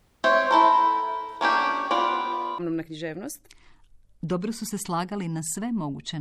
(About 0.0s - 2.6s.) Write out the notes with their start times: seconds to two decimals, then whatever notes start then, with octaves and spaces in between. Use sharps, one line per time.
0.24 C4 C5 C#5 E5
0.51 E4 A4 A#4
1.41 A#3 C#4 D4 G4
1.91 B3 F4 D5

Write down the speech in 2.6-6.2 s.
mnom na književnost. Dobro su se slagali na sve moguće